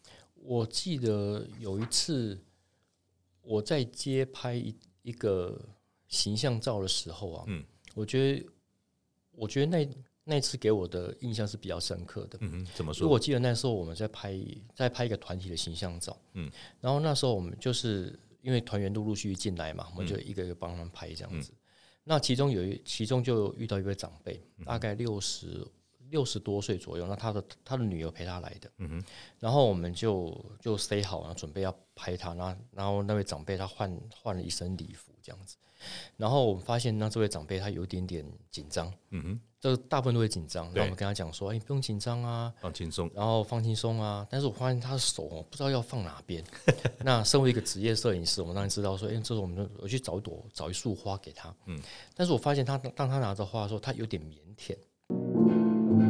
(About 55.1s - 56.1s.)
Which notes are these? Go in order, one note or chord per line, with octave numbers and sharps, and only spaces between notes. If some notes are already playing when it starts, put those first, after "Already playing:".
Already playing: B2 F#3 A#3 D4
E3 A3 D4 F4
A2 E3 A3 C4 D#4